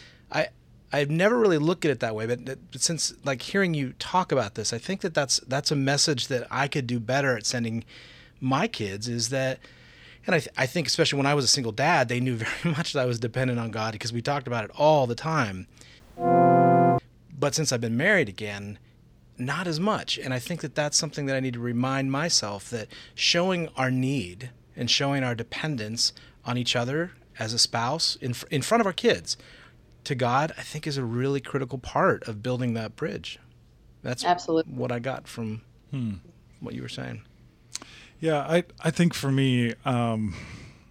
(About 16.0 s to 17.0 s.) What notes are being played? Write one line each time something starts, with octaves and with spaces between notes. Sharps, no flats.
C3 F3 B3 F4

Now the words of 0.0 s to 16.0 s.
i i've never really looked at it that way but, but since like hearing you talk about this i think that that's that's a message that i could do better at sending my kids is that and I, th- I think especially when i was a single dad they knew very much that i was dependent on god because we talked about it all the time